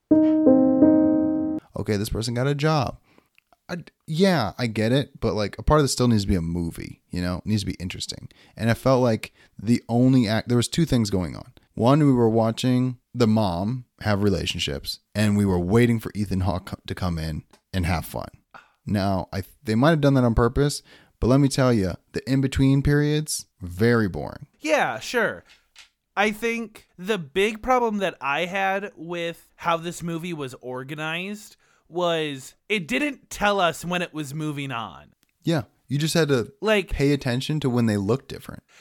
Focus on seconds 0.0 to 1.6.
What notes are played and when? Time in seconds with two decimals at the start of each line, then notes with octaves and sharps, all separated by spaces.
0.11 D#4
0.46 C4
0.82 D#4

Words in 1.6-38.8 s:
Okay, this person got a job. I, yeah, I get it, but like a part of this still needs to be a movie, you know, it needs to be interesting. And I felt like the only act there was two things going on. One, we were watching the mom have relationships, and we were waiting for Ethan Hawke to come in and have fun. Now, I they might have done that on purpose, but let me tell you, the in between periods very boring. Yeah, sure. I think the big problem that I had with how this movie was organized was it didn't tell us when it was moving on. Yeah, you just had to Like pay attention to when they looked different.